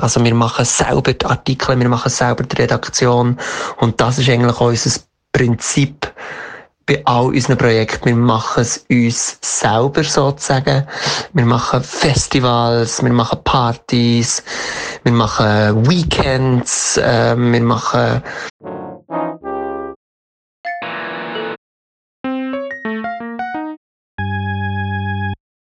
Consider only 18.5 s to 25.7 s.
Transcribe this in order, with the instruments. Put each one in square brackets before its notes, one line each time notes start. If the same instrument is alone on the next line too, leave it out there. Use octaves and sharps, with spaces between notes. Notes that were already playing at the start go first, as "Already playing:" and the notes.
[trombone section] F#2 A2 D3 D#3 F3 F#3
E3 F3 C#4 D#4
C#2 G4
[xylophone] F5 A6 C#7
[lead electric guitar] A#2 E3
[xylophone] A4
[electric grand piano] C4
C#5
A#6
A3
F5
A#3
F#5
D#4
[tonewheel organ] G2 G#5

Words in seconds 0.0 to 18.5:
Also wir machen selber die Artikel, wir machen selber die Redaktion. Und das ist eigentlich auch unser Prinzip, bei all unseren Projekten. Wir machen es uns selber sozusagen. Wir machen Festivals, wir machen Partys, wir machen Weekends, äh, wir machen